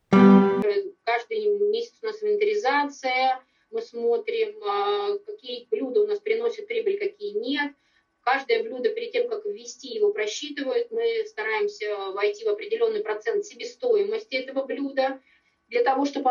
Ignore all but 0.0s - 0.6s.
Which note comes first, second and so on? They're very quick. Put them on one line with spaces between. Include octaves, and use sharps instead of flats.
G3 B3 G4